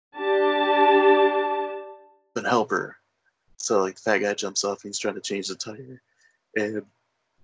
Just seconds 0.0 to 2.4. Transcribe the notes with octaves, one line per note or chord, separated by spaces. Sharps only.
D4 G4 A5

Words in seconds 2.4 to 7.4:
and help her." So like the fat guy jumps off and he's trying to change the tire, and